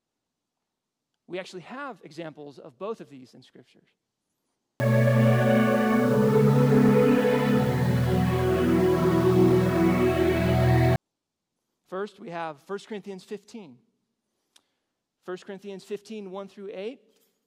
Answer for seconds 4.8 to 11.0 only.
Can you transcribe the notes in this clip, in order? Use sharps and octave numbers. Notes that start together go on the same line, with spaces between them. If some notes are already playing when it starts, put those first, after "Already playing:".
Already playing: B2 A3 C#5 D5
F#5
F#5
C#3 G#3 B3 A4
B4
B4
A4
E2 B2 F#3 F#4
F#4
E4
F#4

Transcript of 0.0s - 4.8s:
We actually have examples of both of these in scriptures.